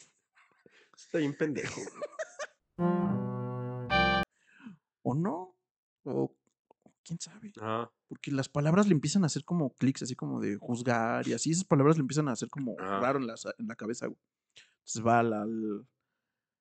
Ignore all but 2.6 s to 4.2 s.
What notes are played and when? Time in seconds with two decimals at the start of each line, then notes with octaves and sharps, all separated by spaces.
2.79 F3 G3
3.10 B2
3.90 C2 F3 D5 G5